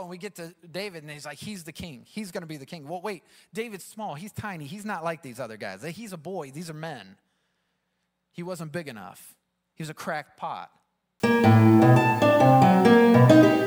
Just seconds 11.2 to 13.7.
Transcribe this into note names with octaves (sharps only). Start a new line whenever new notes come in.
A#3
A2
B2
A5
D4
C3
F#3
A#3
B2
D#4
G4